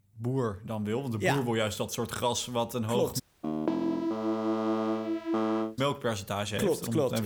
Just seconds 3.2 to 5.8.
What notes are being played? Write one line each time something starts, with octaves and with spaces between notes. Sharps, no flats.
D#2
F1 E4
A2
A2